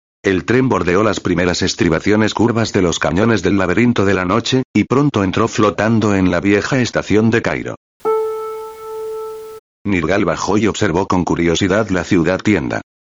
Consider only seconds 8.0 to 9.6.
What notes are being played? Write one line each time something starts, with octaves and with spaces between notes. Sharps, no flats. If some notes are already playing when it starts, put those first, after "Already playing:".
A4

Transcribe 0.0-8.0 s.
El tren bordeó las primeras estribaciones curvas de los cañones del laberinto de la noche, y pronto entró flotando en la vieja estación de Cairo.